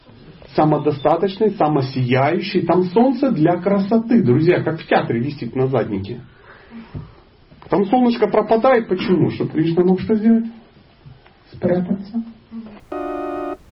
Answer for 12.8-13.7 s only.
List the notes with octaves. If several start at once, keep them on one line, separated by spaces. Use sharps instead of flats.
D4 F4 F#4 D#5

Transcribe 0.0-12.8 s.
Самодостаточные, самосияющие. Там солнце для красоты, друзья, как в театре висит на заднике. Там солнышко пропадает. Почему? Что Кришна мог что сделать? Спрятаться